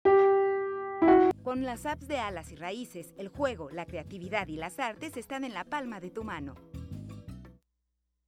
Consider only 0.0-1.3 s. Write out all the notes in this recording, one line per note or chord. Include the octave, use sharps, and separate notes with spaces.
G4
E4
F#4